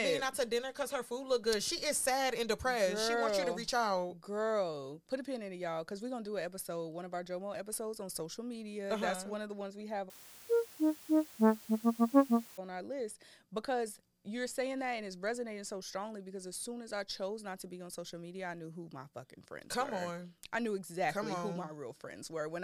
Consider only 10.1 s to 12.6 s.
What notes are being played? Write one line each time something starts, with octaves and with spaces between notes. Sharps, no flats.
A#4
D#4
D#4
A3
A3
A#3
A#3
C#4
A#3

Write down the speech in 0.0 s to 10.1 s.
it. being out to dinner because her food look good. She is sad and depressed. She wants you to reach out. Girl, put a pin in it, y'all, because we're gonna do an episode, one of our Jomo episodes on social media. That's Uh-huh. one of the ones we have